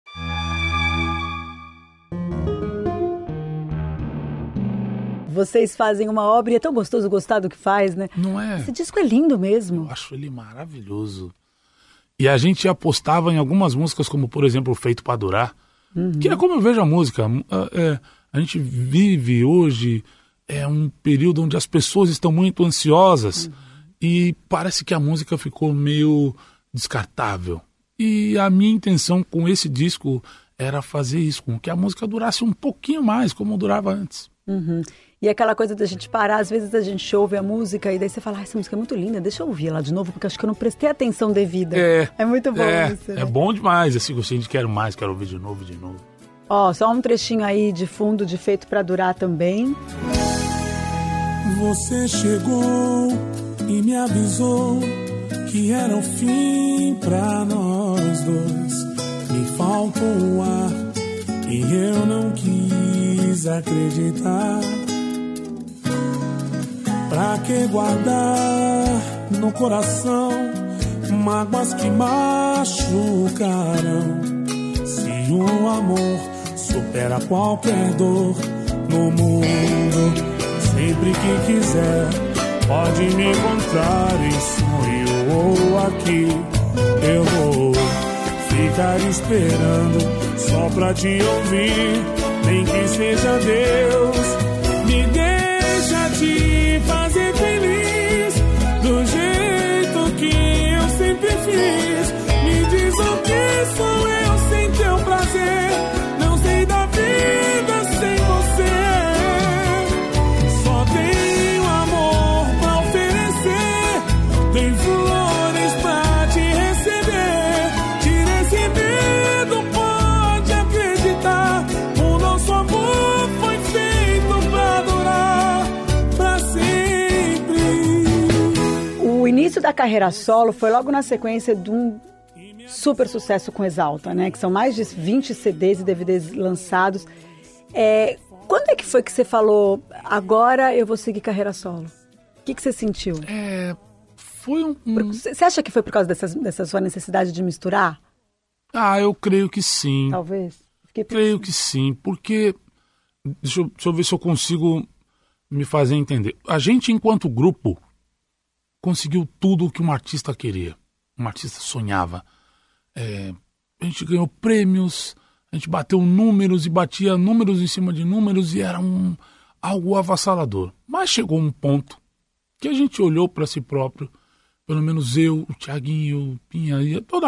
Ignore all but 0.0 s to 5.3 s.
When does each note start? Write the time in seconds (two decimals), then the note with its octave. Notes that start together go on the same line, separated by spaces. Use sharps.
0.13 E2 G#5 D6
2.12 F3
2.31 D#2
2.47 G#4
2.62 G#3
2.86 F4
3.29 D#3
3.71 D#2
3.99 D2 A#2
4.56 B2 G3 A3